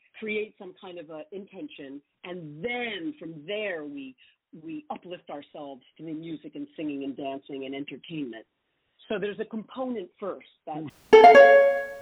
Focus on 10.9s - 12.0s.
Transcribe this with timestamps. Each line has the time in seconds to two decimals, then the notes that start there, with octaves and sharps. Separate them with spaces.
11.13 A4
11.24 F5
11.35 C#5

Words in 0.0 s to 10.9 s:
create some kind of a intention, and then from there we we uplift ourselves to the music and singing and dancing and entertainment. So there's a component first that mm.